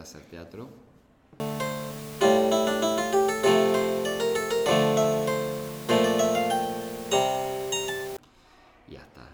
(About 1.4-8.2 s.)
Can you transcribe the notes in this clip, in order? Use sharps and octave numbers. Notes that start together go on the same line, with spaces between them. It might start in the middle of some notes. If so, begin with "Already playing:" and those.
Already playing: D3 A3
C5
A2 G3 F4
E4
D4
E4
F4
G4
A4
C3 F3 A3 A4
C5
D5
A#4
A4
A#4
D3 F3 A3 D5
E5
C5
A#2 F3 A3 C5
D5
E5
F5
G5
C3 G3 A#5
A#5
A5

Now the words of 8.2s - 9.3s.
y hasta